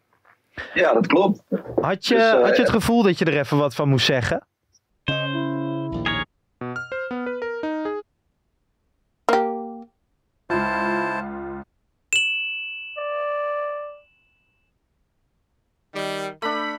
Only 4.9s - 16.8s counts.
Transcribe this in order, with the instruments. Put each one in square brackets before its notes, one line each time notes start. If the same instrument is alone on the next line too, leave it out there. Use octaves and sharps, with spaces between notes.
[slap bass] C#3 C#4 [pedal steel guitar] C5 [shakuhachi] D#5
[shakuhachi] E4
[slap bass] A#1 D#2 A2
[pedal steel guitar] G#4 A#4 C#5
[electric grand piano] B2
F6
C5
B3
B4
A#4
D#4
G#4
[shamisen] A#3 G4
[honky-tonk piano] C#2 F4 [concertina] E4 C5 A5
[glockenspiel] E7 F#7
[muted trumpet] D5
[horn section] D#3 G3
[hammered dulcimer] A3 D4 [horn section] B5